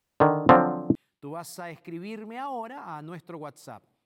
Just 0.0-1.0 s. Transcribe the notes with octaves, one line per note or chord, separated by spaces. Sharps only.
D3 D#3
D3 F3 F#3 C4